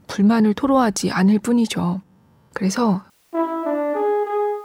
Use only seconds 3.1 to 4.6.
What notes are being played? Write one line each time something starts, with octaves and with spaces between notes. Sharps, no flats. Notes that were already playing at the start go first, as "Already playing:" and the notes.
E4
D4
G#4
G#4